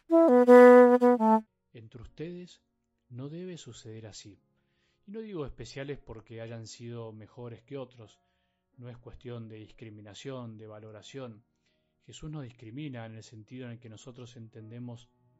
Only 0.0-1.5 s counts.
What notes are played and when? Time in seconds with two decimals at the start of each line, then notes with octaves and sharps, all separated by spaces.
0.10 E4
0.28 B3
0.47 B3
1.01 B3
1.19 A3